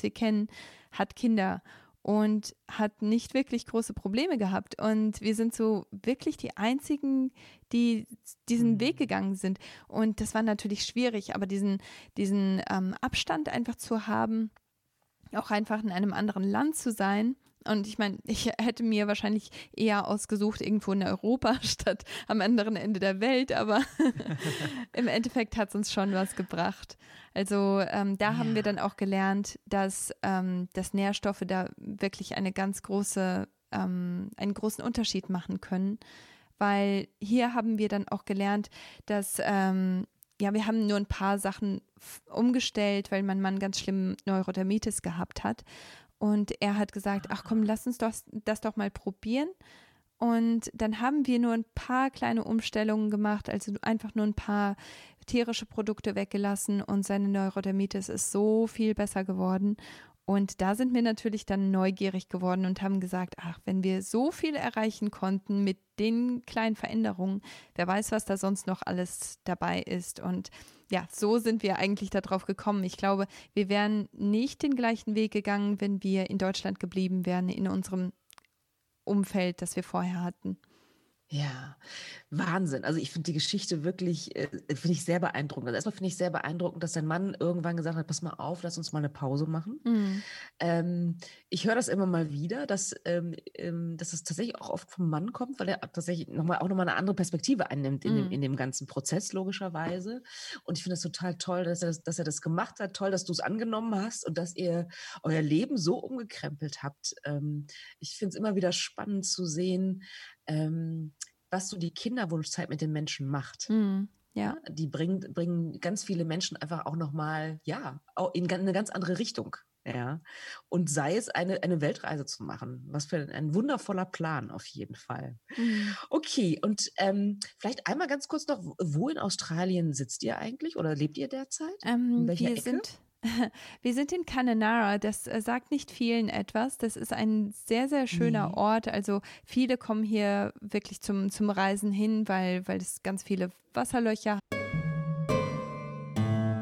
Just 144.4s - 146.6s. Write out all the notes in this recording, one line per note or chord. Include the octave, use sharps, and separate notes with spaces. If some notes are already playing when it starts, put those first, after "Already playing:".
C#5
D#3 E3
D3 G3 A3 B4 C5 D5
A2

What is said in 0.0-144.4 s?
wir kennen, hat Kinder und hat nicht wirklich große Probleme gehabt. Und wir sind so wirklich die einzigen, die diesen mhm. Weg gegangen sind. Und das war natürlich schwierig, aber diesen, diesen ähm, Abstand einfach zu haben, auch einfach in einem anderen Land zu sein. Und ich meine, ich hätte mir wahrscheinlich eher ausgesucht, irgendwo in Europa statt am anderen Ende der Welt, aber im Endeffekt hat es uns schon was gebracht. Also ähm, da ja. haben wir dann auch gelernt, dass, ähm, dass Nährstoffe da wirklich eine ganz große, ähm, einen großen Unterschied machen können. Weil hier haben wir dann auch gelernt, dass ähm, ja, wir haben nur ein paar Sachen umgestellt, weil mein Mann ganz schlimm Neurodermitis gehabt hat. Und er hat gesagt, ach komm, lass uns das, das doch mal probieren. Und dann haben wir nur ein paar kleine Umstellungen gemacht, also einfach nur ein paar tierische Produkte weggelassen und seine Neurodermitis ist so viel besser geworden. Und da sind wir natürlich dann neugierig geworden und haben gesagt, ach, wenn wir so viel erreichen konnten mit den kleinen Veränderungen, wer weiß, was da sonst noch alles dabei ist. Und ja, so sind wir eigentlich darauf gekommen. Ich glaube, wir wären nicht den gleichen Weg gegangen, wenn wir in Deutschland geblieben wären, in unserem Umfeld, das wir vorher hatten. Ja, Wahnsinn. Also ich finde die Geschichte wirklich, äh, finde ich sehr beeindruckend. Also erstmal finde ich sehr beeindruckend, dass dein Mann irgendwann gesagt hat, pass mal auf, lass uns mal eine Pause machen. Mhm. Ähm, ich höre das immer mal wieder, dass, ähm, ähm, dass es tatsächlich auch oft vom Mann kommt, weil er tatsächlich nochmal auch nochmal eine andere Perspektive einnimmt in, mhm. dem, in dem ganzen Prozess, logischerweise. Und ich finde es total toll, dass er das, dass er das gemacht hat. Toll, dass du es angenommen hast und dass ihr euer Leben so umgekrempelt habt. Ähm, ich finde es immer wieder spannend zu sehen, ähm, was so die Kinderwunschzeit mit den Menschen macht. Mhm. Ja. Die bringt, bringen ganz viele Menschen einfach auch nochmal, ja, in eine ganz andere Richtung. Ja. Und sei es eine, eine Weltreise zu machen. Was für ein, ein wundervoller Plan auf jeden Fall. Mhm. Okay. Und ähm, vielleicht einmal ganz kurz noch, wo in Australien sitzt ihr eigentlich oder lebt ihr derzeit? Ähm, wir Ecke? sind wir sind in Cananara, das äh, sagt nicht vielen etwas. Das ist ein sehr, sehr schöner nee. Ort. Also viele kommen hier wirklich zum, zum Reisen hin, weil, weil es ganz viele Wasserlöcher